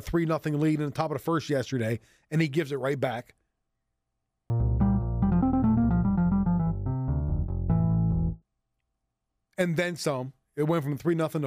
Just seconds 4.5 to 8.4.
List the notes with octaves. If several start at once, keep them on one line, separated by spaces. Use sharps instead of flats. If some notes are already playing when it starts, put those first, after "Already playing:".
Already playing: A#2
C2
A#2 G3
A#1
E1 G3
F3
E1 C4
C4
A#2 A3
A#3
C2
F3
F1 G3
F3
F1
G3
G1 F3
E3
G1
C3
D2
F1
F1
A2 E3
A1
E1